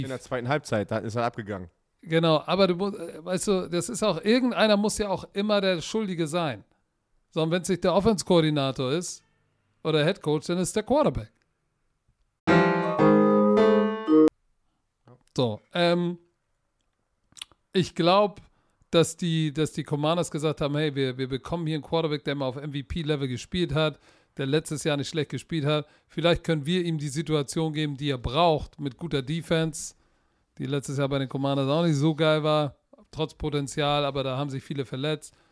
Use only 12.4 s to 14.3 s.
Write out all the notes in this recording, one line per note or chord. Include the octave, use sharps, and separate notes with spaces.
E3 F3 G3
D#5 C#6
D#3 G#3 G#4 C5 B5
A3
D#4 F#4 A#4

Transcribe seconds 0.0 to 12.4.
In der zweiten Halbzeit, da ist er abgegangen. Genau, aber du musst, äh, weißt du, das ist auch, irgendeiner muss ja auch immer der Schuldige sein. Sondern wenn es nicht der Offense-Koordinator ist oder Head Coach, dann ist der Quarterback.